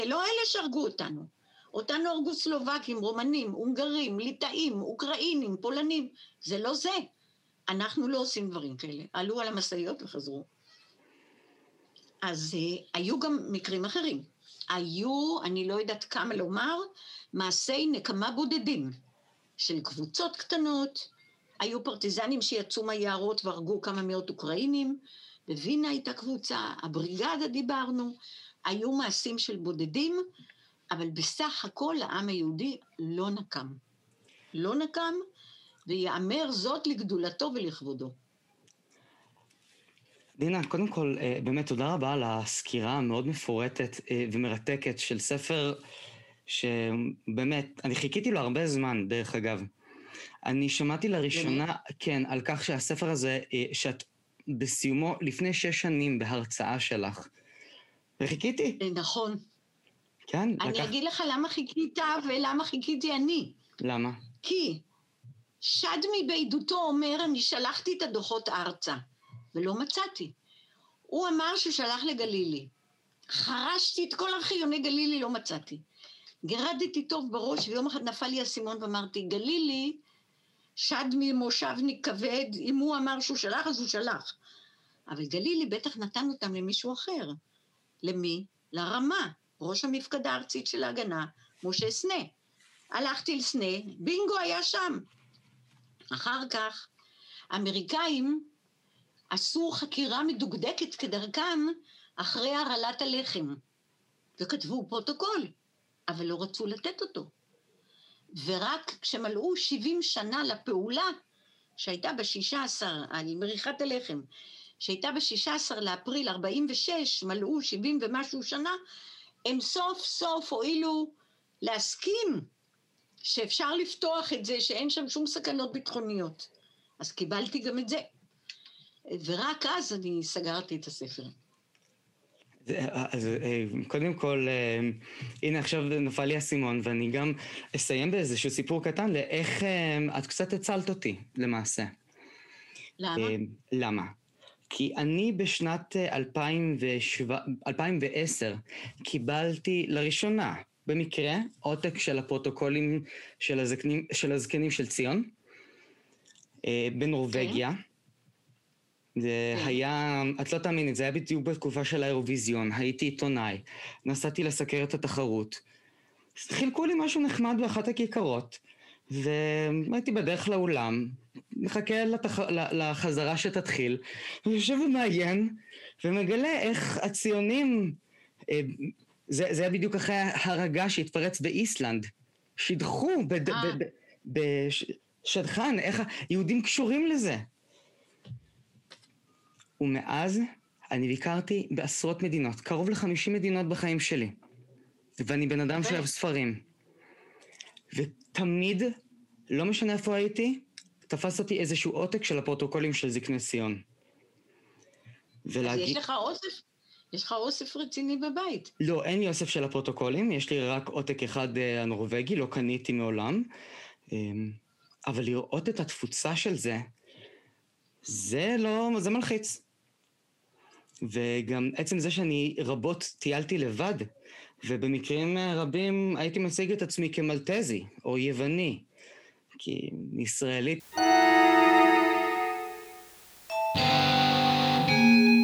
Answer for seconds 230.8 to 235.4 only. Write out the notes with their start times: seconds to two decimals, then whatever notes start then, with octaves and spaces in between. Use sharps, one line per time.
230.97 E4 F4 G#4 A4 F#5 A#5
233.50 E5 A5
233.76 D3 B3 C5 G5
234.89 A#3 G#4 G#5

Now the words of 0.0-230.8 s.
לא אלה שהרגו אותנו. אותנו הרגו סלובקים, רומנים, הונגרים, ליטאים, אוקראינים, פולנים. זה לא זה. אנחנו לא עושים דברים כאלה. עלו על המשאיות וחזרו. אז uh, היו גם מקרים אחרים. היו, אני לא יודעת כמה לומר, מעשי נקמה בודדים של קבוצות קטנות, היו פרטיזנים שיצאו מהיערות והרגו כמה מאות אוקראינים, בווינה הייתה קבוצה, הבריגדה דיברנו, היו מעשים של בודדים, אבל בסך הכל העם היהודי לא נקם. לא נקם, ויאמר זאת לגדולתו ולכבודו. דינה, קודם כל, אה, באמת תודה רבה על הסקירה המאוד מפורטת אה, ומרתקת של ספר שבאמת, אני חיכיתי לו הרבה זמן, דרך אגב. אני שמעתי לראשונה, כן, על כך שהספר הזה, אה, שאת בסיומו לפני שש שנים בהרצאה שלך. וחיכיתי. נכון. כן, אני לקח... אגיד לך למה חיכית ולמה חיכיתי אני. למה? כי שדמי בעדותו אומר, אני שלחתי את הדוחות ארצה. ולא מצאתי. הוא אמר שהוא שלח לגלילי. חרשתי את כל ארכיוני גלילי, לא מצאתי. גירדתי טוב בראש, ויום אחד נפל לי האסימון ואמרתי, גלילי, שד ממושבניק כבד, אם הוא אמר שהוא שלח, אז הוא שלח. אבל גלילי בטח נתן אותם למישהו אחר. למי? לרמה, ראש המפקדה הארצית של ההגנה, משה סנה. הלכתי לסנה, בינגו היה שם. אחר כך, האמריקאים עשו חקירה מדוקדקת כדרכם אחרי הרעלת הלחם, וכתבו פרוטוקול, אבל לא רצו לתת אותו. ורק כשמלאו 70 שנה לפעולה שהייתה ב-16, על מריחת הלחם, שהייתה ב-16 לאפריל 46, מלאו 70 ומשהו שנה, הם סוף סוף הואילו להסכים שאפשר לפתוח את זה, שאין שם שום סכנות ביטחוניות. אז קיבלתי גם את זה. ורק אז אני סגרתי את הספר. אז אה, קודם כל, אה, הנה עכשיו נפל לי האסימון, ואני גם אסיים באיזשהו סיפור קטן לאיך אה, את קצת הצלת אותי, למעשה. למה? למה? כי אני בשנת 2010 קיבלתי לראשונה, במקרה, עותק של הפרוטוקולים של הזקנים של, הזקנים של ציון, בנורבגיה. Okay. אוקיי. זה כן. היה, את לא תאמיני, זה היה בדיוק בתקופה של האירוויזיון, הייתי עיתונאי, נסעתי לסקר את התחרות. חילקו לי משהו נחמד באחת הכיכרות, והייתי בדרך לאולם, מחכה לתח... לחזרה שתתחיל, ויושב ומעיין, ומגלה איך הציונים, אה, זה, זה היה בדיוק אחרי הרגע שהתפרץ באיסלנד, שידחו בשדכן, איך היהודים קשורים לזה. ומאז אני ביקרתי בעשרות מדינות, קרוב ל-50 מדינות בחיים שלי. ואני בן אדם שאוהב ספרים. ותמיד, לא משנה איפה הייתי, תפס אותי איזשהו עותק של הפרוטוקולים של זקני ציון. ולהגיד... אז יש לך אוסף? יש לך אוסף רציני בבית. לא, אין לי אוסף של הפרוטוקולים, יש לי רק עותק אחד אה, הנורבגי, לא קניתי מעולם. אמ, אבל לראות את התפוצה של זה, זה לא, זה מלחיץ. וגם עצם זה שאני רבות טיילתי לבד, ובמקרים רבים הייתי מציג את עצמי כמלטזי או יווני. כי ישראלי